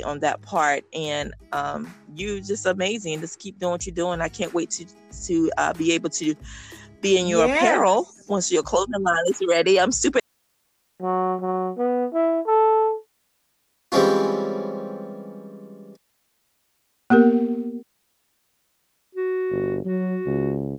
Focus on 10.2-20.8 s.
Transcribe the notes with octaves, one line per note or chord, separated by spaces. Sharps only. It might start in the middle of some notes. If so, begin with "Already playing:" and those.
F#3
F#3
B3
E4
A4
E3 G3 G#3 C4 C#4 F4
A#3 B3 G4 A#4
F#4
G1
F#3 F#4
C#2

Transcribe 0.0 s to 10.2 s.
on that part. And um, you just amazing. Just keep doing what you're doing. I can't wait to, to uh, be able to be in your yes. apparel once your clothing line is ready. I'm super